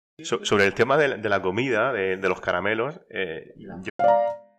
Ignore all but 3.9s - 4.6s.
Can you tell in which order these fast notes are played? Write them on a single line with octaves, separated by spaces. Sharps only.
F5 D5 A#5